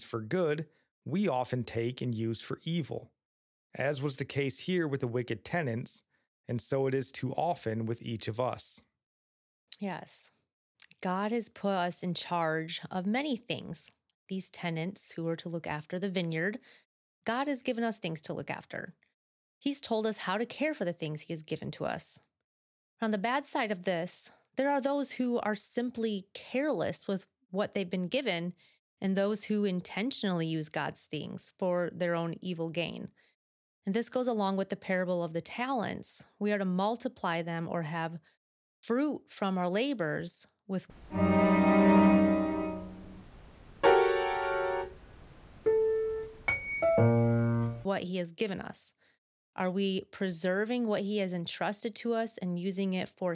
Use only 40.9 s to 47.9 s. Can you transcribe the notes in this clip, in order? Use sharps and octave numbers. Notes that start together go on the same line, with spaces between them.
F#2 G3 D#4
F#4 G4 A4 A#4 C#5
A4
C#7
E5
A#2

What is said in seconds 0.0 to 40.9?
for good, we often take and use for evil, as was the case here with the wicked tenants, and so it is too often with each of us. Yes. God has put us in charge of many things. These tenants who are to look after the vineyard, God has given us things to look after. He's told us how to care for the things He has given to us. On the bad side of this, there are those who are simply careless with what they've been given and those who intentionally use God's things for their own evil gain. And this goes along with the parable of the talents. We are to multiply them or have fruit from our labors with